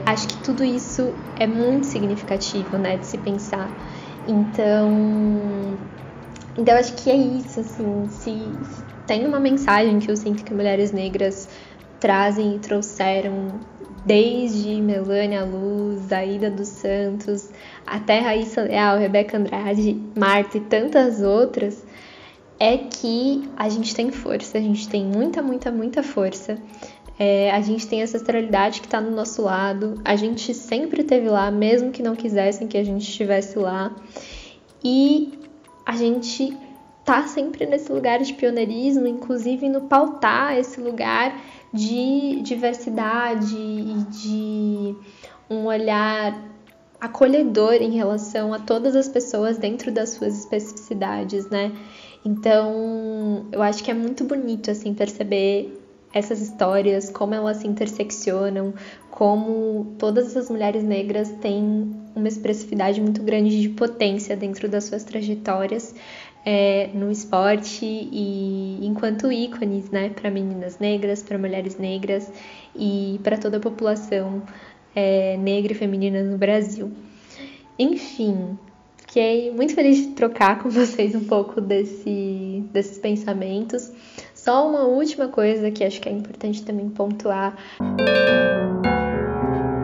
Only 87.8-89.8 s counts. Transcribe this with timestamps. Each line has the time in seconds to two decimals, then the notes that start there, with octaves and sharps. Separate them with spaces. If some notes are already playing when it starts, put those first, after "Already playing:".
Already playing: G1 G3
87.99 A3 C5
88.07 D5
88.15 C5
88.27 B1 D5
88.56 F#3
88.84 D2 B4
89.12 E1
89.42 C3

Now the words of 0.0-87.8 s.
acho que tudo isso é muito significativo, né? De se pensar. Então. Então acho que é isso, assim. Se, se tem uma mensagem que eu sinto que mulheres negras trazem e trouxeram desde Melânia Luz, Aida dos Santos, até Raíssa Leal, Rebeca Andrade, Marta e tantas outras, é que a gente tem força, a gente tem muita, muita, muita força. É, a gente tem essa astralidade que está no nosso lado, a gente sempre esteve lá, mesmo que não quisessem que a gente estivesse lá. E a gente tá sempre nesse lugar de pioneirismo, inclusive no pautar esse lugar de diversidade e de um olhar acolhedor em relação a todas as pessoas dentro das suas especificidades, né? Então, eu acho que é muito bonito assim perceber essas histórias, como elas se interseccionam, como todas essas mulheres negras têm uma expressividade muito grande de potência dentro das suas trajetórias é, no esporte e enquanto ícones, né, para meninas negras, para mulheres negras e para toda a população é, negra e feminina no Brasil. Enfim, fiquei muito feliz de trocar com vocês um pouco desse, desses pensamentos. Só uma última coisa que acho que é importante também pontuar